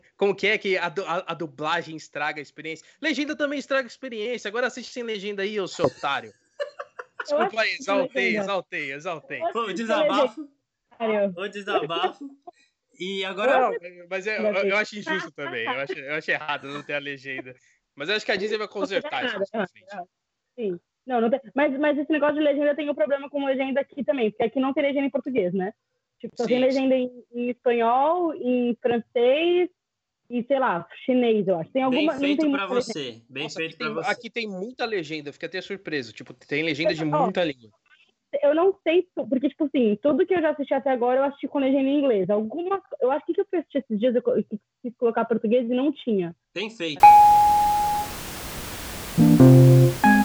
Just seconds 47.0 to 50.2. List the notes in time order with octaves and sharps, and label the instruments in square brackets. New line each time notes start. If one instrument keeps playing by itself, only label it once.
[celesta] G#5
[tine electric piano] E3 A#3 D4
[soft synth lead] C3 [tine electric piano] F4 C5
[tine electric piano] G#3 C4 [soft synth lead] G#5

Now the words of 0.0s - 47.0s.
como que é que a, a, a, dublagem estraga a experiência? Legenda também estraga a experiência. Agora assiste sem legenda aí, ô seu otário. Desculpa aí, exaltei, exaltei, exaltei. Pô, desabafo. O desabafo. E agora. Não, mas é, eu, eu, acho injusto também. Eu acho, eu acho errado não ter a legenda. Mas eu acho que a Disney vai consertar isso Sim. Não, não tem, mas, mas esse negócio de legenda tem um problema com legenda aqui também, porque aqui não tem legenda em português, né? Tipo, só sim, tem legenda em, em, espanhol, em francês e, sei lá, chinês, eu acho. Tem alguma. Bem feito pra você. Legenda. Bem Nossa, feito pra tem, você. Aqui tem muita legenda, fica até surpreso. Tipo, tem legenda de muita língua eu não sei, porque, tipo assim, tudo que eu já assisti até agora eu assisti com legenda em inglês. Alguma, eu acho que eu fui assistir esses dias, eu quis colocar português e não tinha. Tem feito.